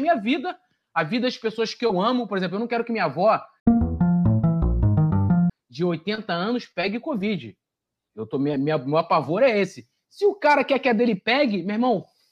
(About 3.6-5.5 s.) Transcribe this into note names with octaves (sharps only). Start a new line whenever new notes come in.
A#3
E2
F3
A2
E3
A#1
G#2
D#3
G2
F3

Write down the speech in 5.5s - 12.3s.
de 80 anos pegue Covid. Eu tô, minha, minha, meu apavor é esse. Se o cara quer que a dele pegue, meu irmão,